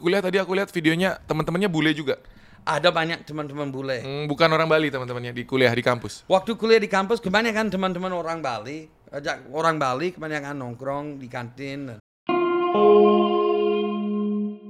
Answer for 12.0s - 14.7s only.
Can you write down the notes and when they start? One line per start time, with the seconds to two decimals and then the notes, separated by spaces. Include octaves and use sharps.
12.29 F4
12.74 G#3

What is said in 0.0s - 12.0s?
kuliah tadi aku lihat videonya teman-temannya bule juga. Ada banyak teman-teman bule. Hmm, bukan orang Bali teman-temannya di kuliah di kampus. Waktu kuliah di kampus kebanyakan teman-teman orang Bali, ajak orang Bali kebanyakan nongkrong di kantin.